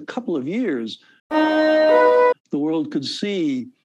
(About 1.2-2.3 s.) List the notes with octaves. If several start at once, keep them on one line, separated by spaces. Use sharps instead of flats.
D#4
B4